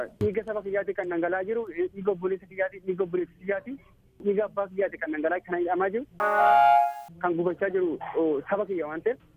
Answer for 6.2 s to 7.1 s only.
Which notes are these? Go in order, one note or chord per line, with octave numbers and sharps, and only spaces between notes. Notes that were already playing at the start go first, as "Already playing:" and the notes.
Already playing: G#3 D4 F#4
F5 G#5